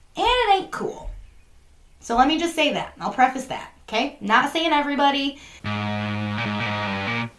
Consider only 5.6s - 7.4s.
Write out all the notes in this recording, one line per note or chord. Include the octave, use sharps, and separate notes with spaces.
G#2
A#2
G#2
A#2
G#2
G2
A#2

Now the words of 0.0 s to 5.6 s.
it ain't cool. So let me just say that. I'll preface that, okay? Not saying everybody,